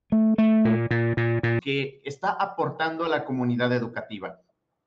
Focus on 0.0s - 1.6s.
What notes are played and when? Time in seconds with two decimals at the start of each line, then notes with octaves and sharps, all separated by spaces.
0.12 A3
0.38 A3
0.65 A#2
0.91 A#2
1.17 A#2
1.43 A#2